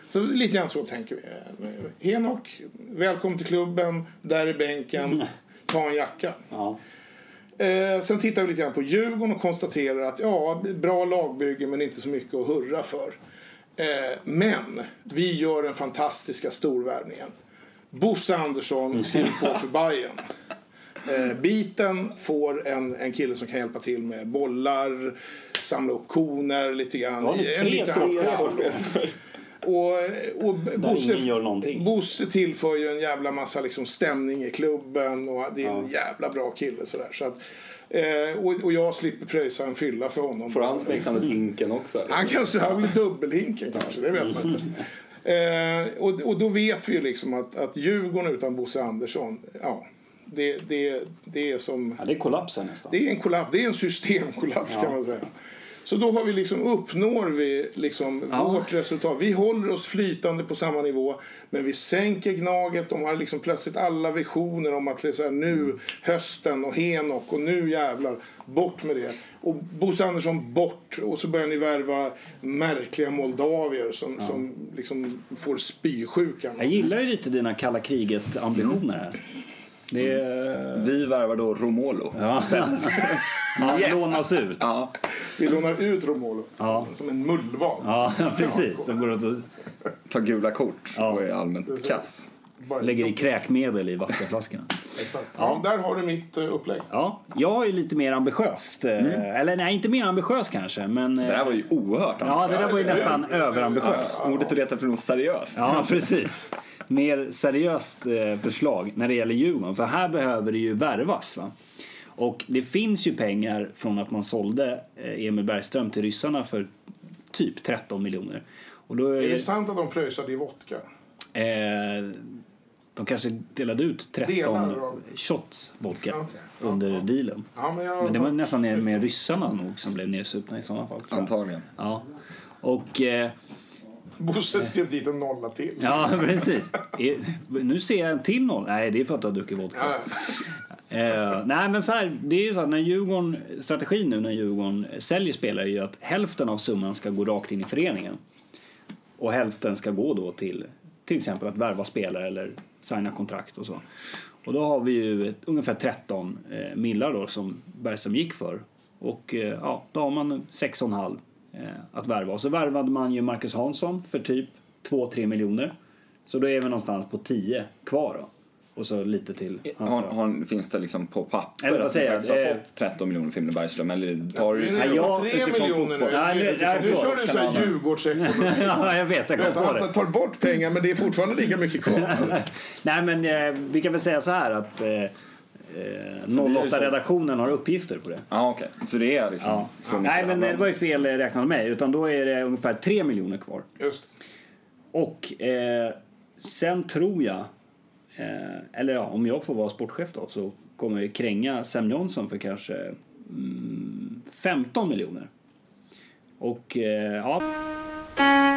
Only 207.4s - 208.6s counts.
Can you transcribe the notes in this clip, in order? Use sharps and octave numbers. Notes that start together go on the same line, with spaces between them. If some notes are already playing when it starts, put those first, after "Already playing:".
Already playing: D#4
C#4